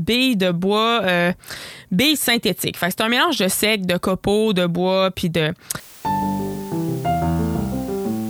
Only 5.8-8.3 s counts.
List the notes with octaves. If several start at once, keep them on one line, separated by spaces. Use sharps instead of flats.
G1 A5
G1
G3
G3
E3
C3
E2 F5
E2
A3
C2
C4
G3
A2